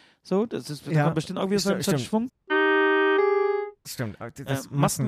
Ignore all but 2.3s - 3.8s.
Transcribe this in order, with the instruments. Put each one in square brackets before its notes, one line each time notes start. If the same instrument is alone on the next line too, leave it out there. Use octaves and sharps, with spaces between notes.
[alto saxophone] D#4 [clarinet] G4
[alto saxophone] G#4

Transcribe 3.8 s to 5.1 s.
Stimmt. Das Äh, Masken?